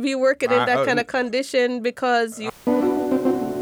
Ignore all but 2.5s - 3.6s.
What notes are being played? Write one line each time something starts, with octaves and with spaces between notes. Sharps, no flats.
B3 D4
F#4
D4
C4 D4
C4 F#4
A3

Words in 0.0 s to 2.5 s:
be working in I- that I- kind of condition because you